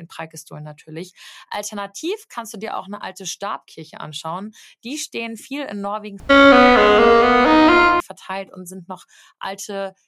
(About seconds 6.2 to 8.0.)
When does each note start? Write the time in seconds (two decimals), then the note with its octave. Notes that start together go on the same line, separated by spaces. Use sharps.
6.30 C#4
6.52 B3
6.77 G#3
6.99 A#3
7.22 B3
7.46 D#4
7.69 F4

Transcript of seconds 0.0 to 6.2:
den Preikestolen natürlich. Alternativ kannst du dir auch eine alte Stabkirche anschauen. Die stehen viel in Norwegen